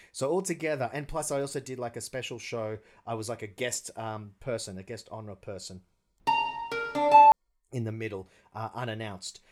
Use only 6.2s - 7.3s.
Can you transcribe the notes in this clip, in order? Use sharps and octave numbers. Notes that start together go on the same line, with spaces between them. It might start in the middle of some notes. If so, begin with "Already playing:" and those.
A#5
A#4
D4
A5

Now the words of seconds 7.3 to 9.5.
in the middle, uh, unannounced.